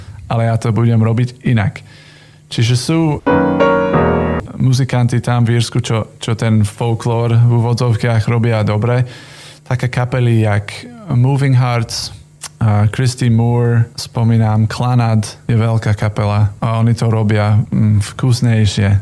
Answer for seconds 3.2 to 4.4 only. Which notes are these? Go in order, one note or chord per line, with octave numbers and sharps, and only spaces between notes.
F#2 D#3 A#3 C#4 B4
A#4 C#5
E1 E2 B2 A#3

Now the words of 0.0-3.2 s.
ale ja to budem robiť inak. Čiže sú